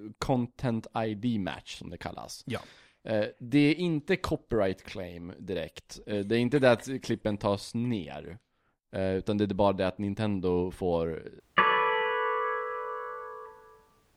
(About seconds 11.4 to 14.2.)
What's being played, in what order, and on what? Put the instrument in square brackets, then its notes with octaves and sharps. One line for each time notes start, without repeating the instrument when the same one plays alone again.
[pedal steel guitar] A4 B4 C#5 D5